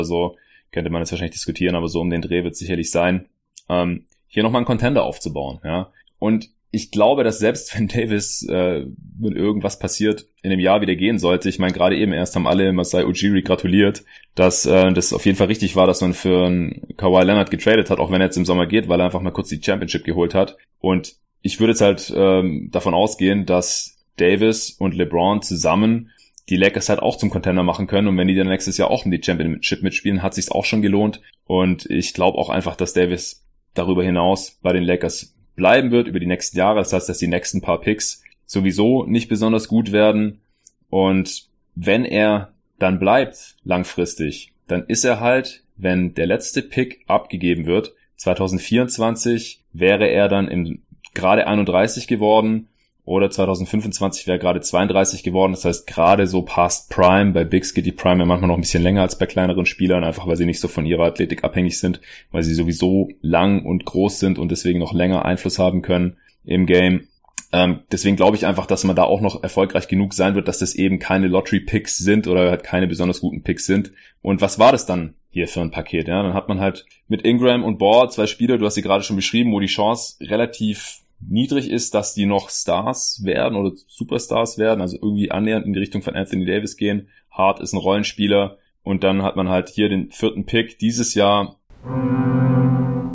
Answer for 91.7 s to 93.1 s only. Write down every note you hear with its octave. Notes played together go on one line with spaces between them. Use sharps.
A#1 C3 B3